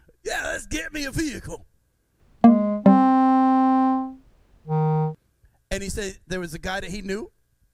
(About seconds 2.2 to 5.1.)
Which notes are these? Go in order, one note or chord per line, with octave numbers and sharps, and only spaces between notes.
G#3 A#3
G3 C4
D#3